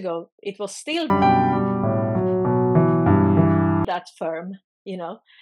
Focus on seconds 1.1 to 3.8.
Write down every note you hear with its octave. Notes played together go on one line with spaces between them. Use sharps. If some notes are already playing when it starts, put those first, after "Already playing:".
Already playing: F#2 D3 G3 B5
B2 G5
G3
A2
F#3
B2
E3
G2
E3